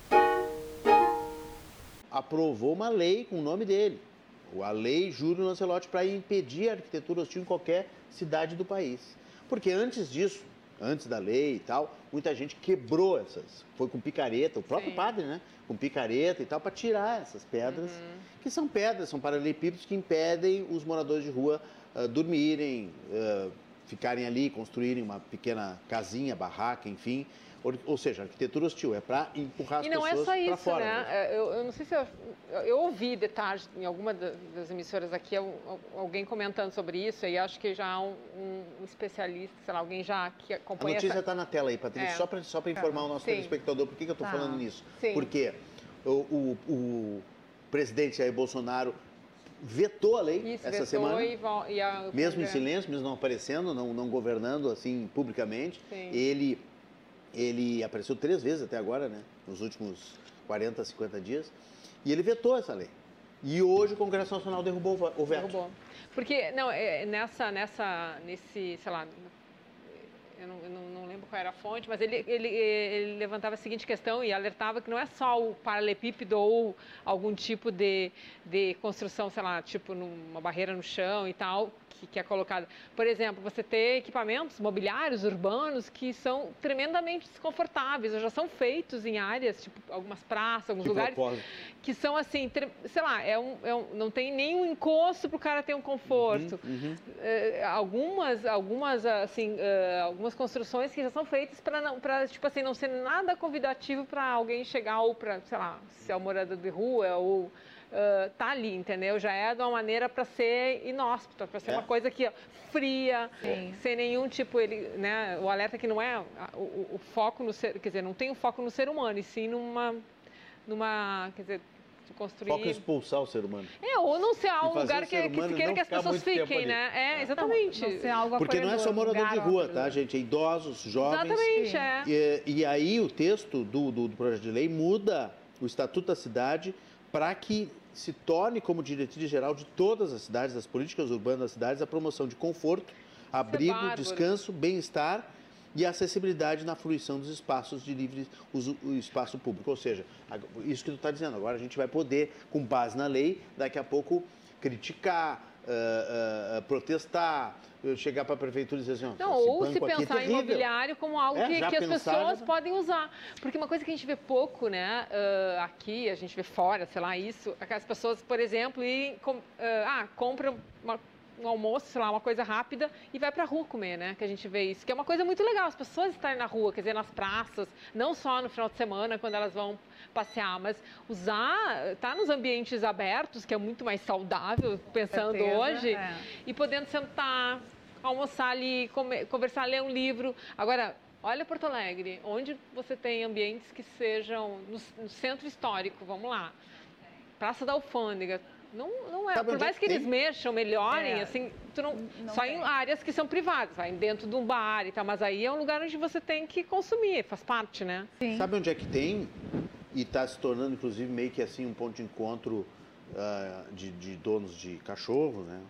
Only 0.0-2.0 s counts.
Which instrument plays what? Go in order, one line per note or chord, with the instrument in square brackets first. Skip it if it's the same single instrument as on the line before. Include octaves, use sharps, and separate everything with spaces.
[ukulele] D#4 A#4 D#5 G#5 [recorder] F#4
[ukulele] D#4 A#4 D#5 G#5 [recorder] G#4
[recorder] F4